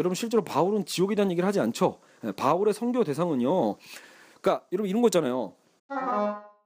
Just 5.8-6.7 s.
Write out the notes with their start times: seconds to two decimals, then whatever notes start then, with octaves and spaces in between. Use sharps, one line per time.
5.90 C#4
5.95 C4
6.01 F#3
6.06 B3
6.11 G#3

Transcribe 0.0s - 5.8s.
여러분 실제로 바울은 지옥에 대한 얘기를 하지 않죠. 예, 바울의 선교 대상은요. 그러니까 여러분 이런 거 있잖아요.